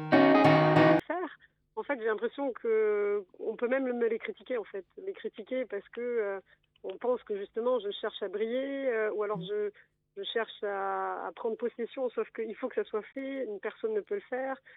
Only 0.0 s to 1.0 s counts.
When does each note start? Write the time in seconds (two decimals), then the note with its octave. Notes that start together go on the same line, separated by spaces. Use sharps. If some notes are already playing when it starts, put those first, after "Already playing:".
Already playing: D#3
0.12 C#4 D#4 F#4
0.35 G#4
0.44 D#3 D#4 F#4
0.76 E3 D#4 F#4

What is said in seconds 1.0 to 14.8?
faire, en fait, j'ai l'impression que on peut même me les critiquer en fait, les critiquer parce que euh, on pense que justement je cherche à briller euh, ou alors je je cherche à, à prendre possession, sauf qu'il faut que ça soit fait. Une personne ne peut le faire.